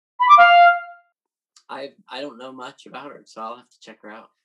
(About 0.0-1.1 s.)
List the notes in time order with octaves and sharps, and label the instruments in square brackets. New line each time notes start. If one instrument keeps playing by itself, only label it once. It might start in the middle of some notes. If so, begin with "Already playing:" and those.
[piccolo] B5
D6
F5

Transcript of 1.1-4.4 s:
I I don't know much about her, so I'll have to check her out.